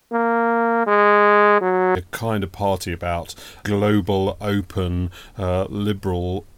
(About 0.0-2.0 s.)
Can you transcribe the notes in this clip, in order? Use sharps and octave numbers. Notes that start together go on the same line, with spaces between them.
A#3
G#3
F#3